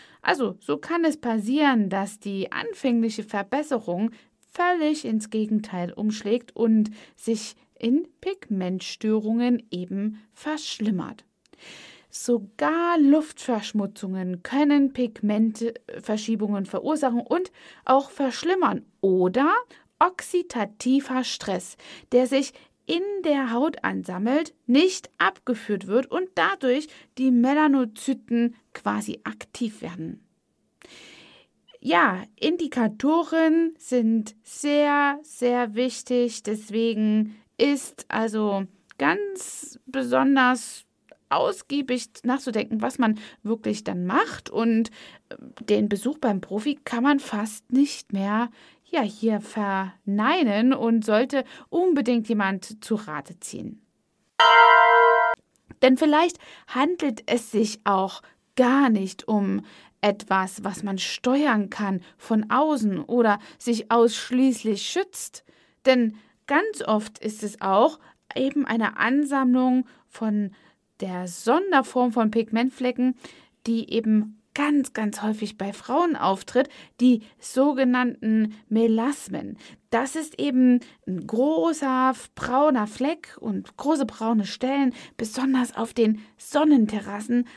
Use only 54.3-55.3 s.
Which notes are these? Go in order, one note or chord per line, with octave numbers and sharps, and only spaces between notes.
A#4 E5 F5 B5 C6 G6